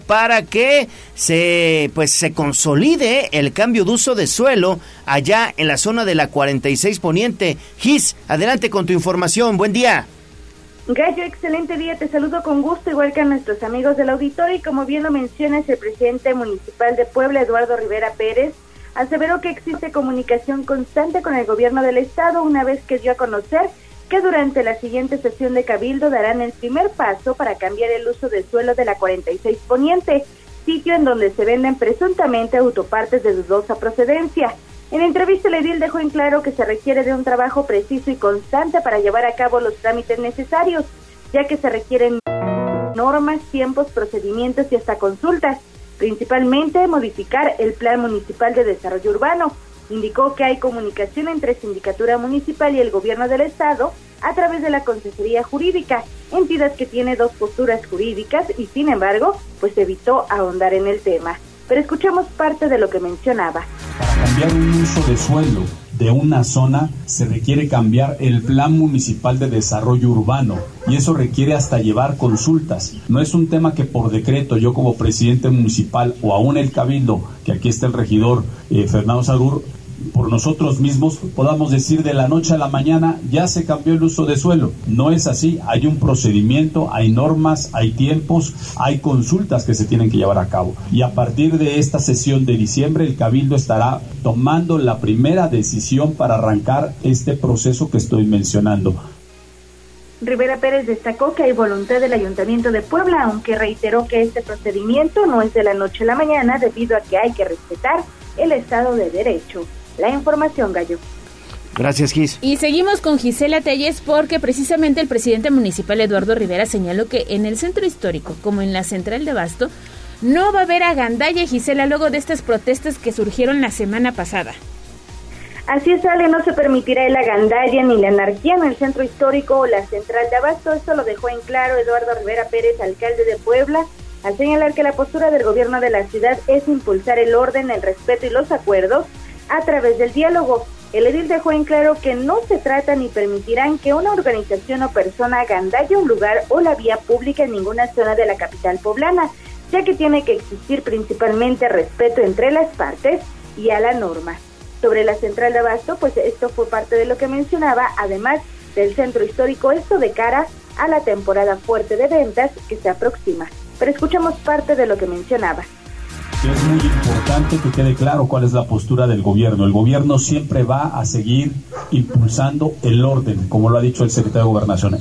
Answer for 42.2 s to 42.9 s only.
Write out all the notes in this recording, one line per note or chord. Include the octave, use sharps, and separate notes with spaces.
A#2 E5
F#3
D#5
B3
E5
A#2